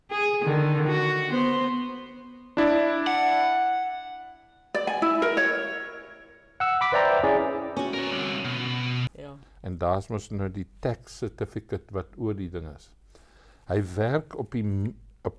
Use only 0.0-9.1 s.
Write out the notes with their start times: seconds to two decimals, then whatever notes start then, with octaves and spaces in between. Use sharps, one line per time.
0.11 G#4
0.44 D3 D#3
0.87 F#4
1.30 B3 C5
2.57 D4 E4 D5
3.07 F#5
4.74 D5
4.87 G#5
5.02 E4
5.22 A#4
5.37 C#5
6.60 F#5 E6
6.81 B5 D6 B6
6.92 B4 C5 D5 E5 G5 A#5
7.24 C#4 E4 G#4 D5
7.77 C#4 F#4
7.94 A#4 C#5
8.12 C2 D3
8.45 B2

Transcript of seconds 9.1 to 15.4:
Ja. En daar's mos nou die tax certificate wat oor die ding is. Hy werk op die op